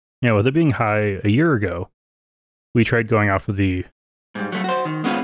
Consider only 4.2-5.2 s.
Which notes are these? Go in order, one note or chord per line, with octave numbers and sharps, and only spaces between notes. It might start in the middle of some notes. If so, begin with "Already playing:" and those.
G#2 G3
F#3 A3
F#4 C5
D#3
G#3 B3 C#4 F4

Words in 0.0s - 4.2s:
you know, with it being high a year ago, we tried going off of the